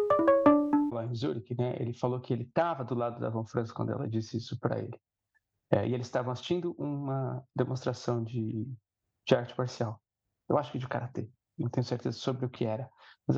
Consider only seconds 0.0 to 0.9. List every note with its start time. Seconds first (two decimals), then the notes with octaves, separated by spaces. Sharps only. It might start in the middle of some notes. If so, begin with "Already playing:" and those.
Already playing: G#4
0.10 D5 D6
0.19 E4
0.28 C#5 C#6
0.46 D4 D5 D6
0.73 D4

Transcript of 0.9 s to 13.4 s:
lá em Zurich, né, ele falou que ele estava do lado da Van France quando ela disse isso para ele. É, e eles estavam assistindo uma demonstração de, de arte marcial. Eu acho que de karatê. Não tenho certeza sobre o que era, mas